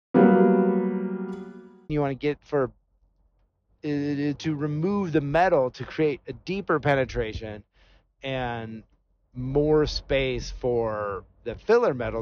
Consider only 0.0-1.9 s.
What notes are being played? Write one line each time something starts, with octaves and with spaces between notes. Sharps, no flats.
F#3 G3 A#3 B3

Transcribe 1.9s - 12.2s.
you want to get for uh, to remove the metal to create a deeper penetration and more space for the filler metal